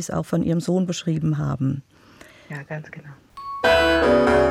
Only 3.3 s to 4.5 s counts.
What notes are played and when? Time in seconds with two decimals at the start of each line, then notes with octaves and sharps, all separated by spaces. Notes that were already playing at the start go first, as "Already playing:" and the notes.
3.37 C#6
3.64 D2 B4 E5 G6
3.80 E4 C#6
4.02 C#3 B3 F#4 D5
4.27 D2 C#3